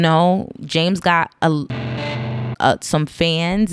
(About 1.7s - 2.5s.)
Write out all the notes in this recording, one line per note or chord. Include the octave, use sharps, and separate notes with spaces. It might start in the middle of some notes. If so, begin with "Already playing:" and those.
Already playing: B2 A3 C4
D4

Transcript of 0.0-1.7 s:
know james got a,